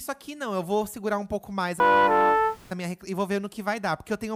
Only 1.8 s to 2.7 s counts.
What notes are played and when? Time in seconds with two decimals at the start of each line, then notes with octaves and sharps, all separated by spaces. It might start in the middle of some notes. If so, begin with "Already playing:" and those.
Already playing: G3 D4 F4 B4
2.08 A4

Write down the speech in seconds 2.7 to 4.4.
a minha recla- e vou ver no que vai dar. Porque eu tenho